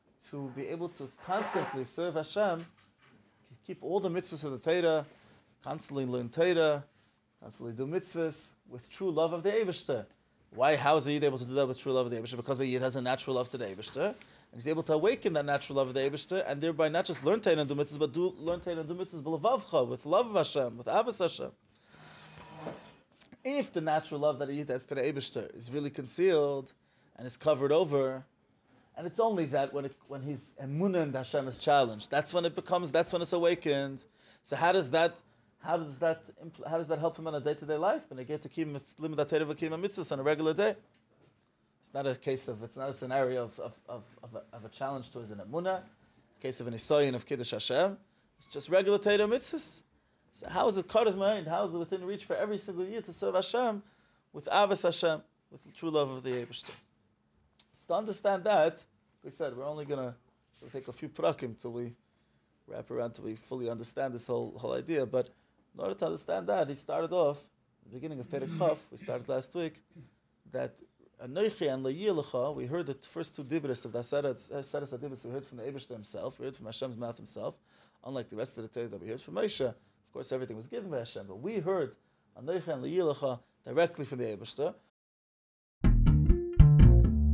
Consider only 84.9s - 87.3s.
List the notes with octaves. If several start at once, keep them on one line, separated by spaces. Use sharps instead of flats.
D#1
D2 D3
F4
D3
D#1 A#1
D2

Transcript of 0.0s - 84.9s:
to be able to constantly serve Hashem, keep all the mitzvahs of the Torah, constantly learn Torah, constantly do mitzvahs with true love of the Eibishter. Why? How is a Yid able to do that with true love of the Eibishter? Because a Yid has a natural love to the Eibishter, and he's able to awaken that natural love of the Eibishter, and thereby not just learn Torah and do mitzvahs, but do learn Torah and do mitzvahs b'levavcha, with love of Hashem, with avos Hashem. If the natural love that a Yid has to the Eibishter is really concealed and is covered over, and it's only that when, it, when his emunah and Hashem is challenged, that's when it becomes, that's when it's awakened. So how does that how does that how does that help him on a day to day life? When I get to keep mitzvahs on a regular day, it's not a case of it's not a scenario of of, of, of, a, of a challenge to his emunah, a case of an isoyin of kiddush Hashem. It's just regular Torah mitzvahs. So how is it cut of mind? How is it within reach for every single year to serve Hashem with avos Hashem, with the true love of the Eibushter? So to understand that, we said we're only gonna we'll take a few prakim till we wrap around till we fully understand this whole whole idea, but in order to understand that, he started off, the beginning of Perikov, we started last week, that Anoichi and Layilacha, we heard the first two dibris of the Aseres Adibris we heard from the Abishta himself, we heard from Hashem's mouth himself, unlike the rest of the Torah that we heard from Moshe. Of course, everything was given by Hashem, but we heard Anoichi and Layilacha directly from the Abishta.